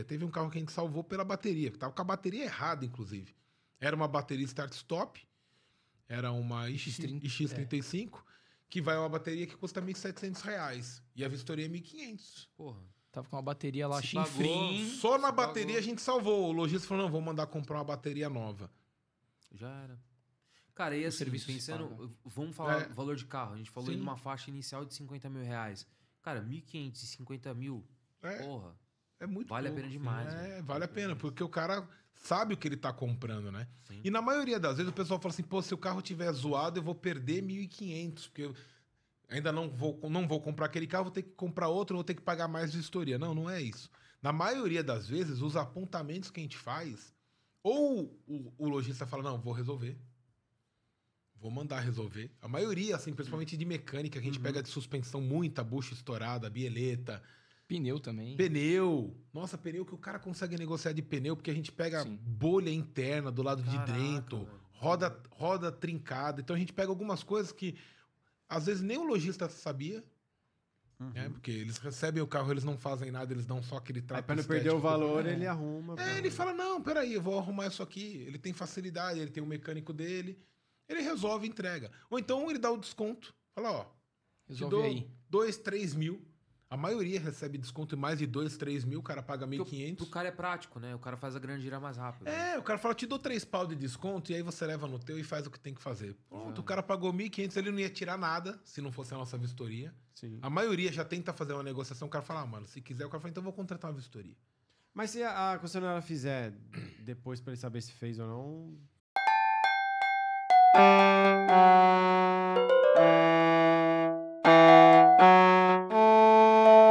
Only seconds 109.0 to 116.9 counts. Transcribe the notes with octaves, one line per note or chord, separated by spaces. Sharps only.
G5
A5
G5
G5
F#5
G3 A5
G5
G5
F#3 F#5
B4
C5
D5
E3 E5
E3 G5
F#5
F#5
F#3
A3
E5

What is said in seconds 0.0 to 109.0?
Teve um carro que a gente salvou pela bateria, que tava com a bateria errada, inclusive. Era uma bateria start-stop, era uma X, X30, X35, que vai uma bateria que custa 1.700 reais. E a vistoria é R$ 1.500. Porra. Tava com uma bateria lá, chinfrim. Só na bateria pagou. a gente salvou. O lojista falou, não, vou mandar comprar uma bateria nova. Já era. Cara, e assim, serviço se pensando... Vamos falar É. do valor de carro. A gente falou Sim. numa faixa inicial de 50 mil reais. Cara, 1.550 mil. É. Porra. É muito Vale a pena demais, É, velho. vale a pena, porque o cara sabe o que ele tá comprando, né? E na maioria das vezes o pessoal fala assim, pô, se o carro tiver zoado, eu vou perder 1.500, porque eu ainda não vou, não vou comprar aquele carro, vou ter que comprar outro, vou ter que pagar mais de vistoria. Não, não é isso. Na maioria das vezes, os apontamentos que a gente faz, ou o, o lojista fala, não, vou resolver. Vou mandar resolver. A maioria, assim, principalmente de mecânica, que a gente Uhum. pega de suspensão muita, bucha estourada, bieleta, Pneu também. Pneu. Nossa, pneu que o cara consegue negociar de pneu, porque a gente pega Sim. bolha interna do lado Caraca, de dentro, roda, roda trincada. Então a gente pega algumas coisas que às vezes nem o lojista sabia. né? Porque eles recebem o carro, eles não fazem nada, eles dão só aquele Aí trato. pra não perder o valor, ele arruma. É, ele fala: não, peraí, eu vou arrumar isso aqui. Ele tem facilidade, ele tem o mecânico dele. Ele resolve e entrega. Ou então ele dá o desconto. Fala, ó, te Resolve dou aí. 2, 3 mil. A maioria recebe desconto em mais de 2, 3 mil, o cara paga Porque o- 1.500. Pro cara é prático, né? O cara faz a grande girar mais rápido. É, o cara fala, te dou três pau de desconto e aí você leva no teu e faz o que tem que fazer. Pronto, o cara pagou 1.500, ele não ia tirar nada se não fosse a nossa vistoria. Sim. A maioria já tenta fazer uma negociação, o cara fala, ah, mano, se quiser, o cara fala, então eu vou contratar uma vistoria. Mas se a, a concessionária fizer depois pra ele saber se fez ou não,